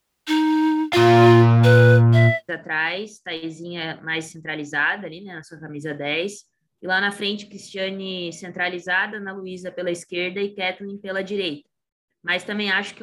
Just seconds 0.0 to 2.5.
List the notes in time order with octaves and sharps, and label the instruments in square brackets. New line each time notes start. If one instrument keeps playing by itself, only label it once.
[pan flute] D#4
[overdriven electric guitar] A#2 F5 [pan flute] F4
[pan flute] B4
E5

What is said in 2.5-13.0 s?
atrás, Taizinha mais centralizada ali, né, na sua camisa 10, e lá na frente, Cristiane centralizada, na Luísa pela esquerda e Kathleen pela direita. Mas também acho que